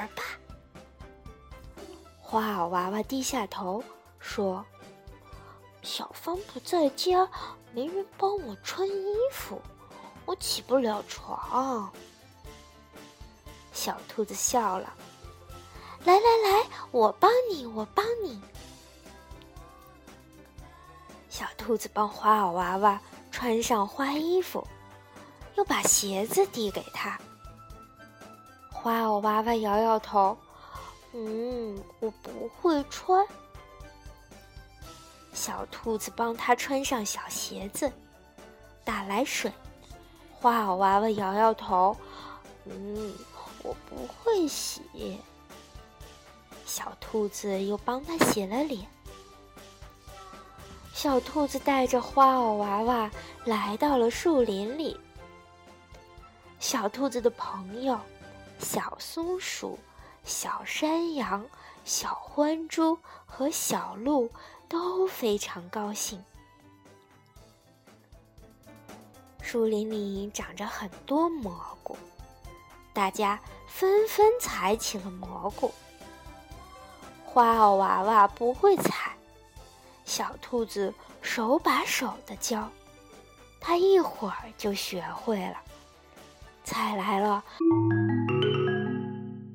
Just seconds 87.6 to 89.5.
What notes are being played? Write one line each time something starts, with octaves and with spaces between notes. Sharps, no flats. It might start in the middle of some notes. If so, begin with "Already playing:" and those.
Already playing: E4
A2
G#3
B3
C#3 F#4
G#4
C#3
F#4
G#3
B3